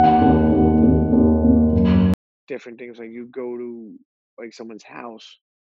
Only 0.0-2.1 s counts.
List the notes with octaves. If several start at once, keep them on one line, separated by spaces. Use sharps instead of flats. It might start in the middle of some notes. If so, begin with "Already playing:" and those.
Already playing: D#2 F#5
D#2
D#2
D#2
D#2
A#3
F#2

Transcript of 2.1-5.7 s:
different things. Like you go to like someone's house,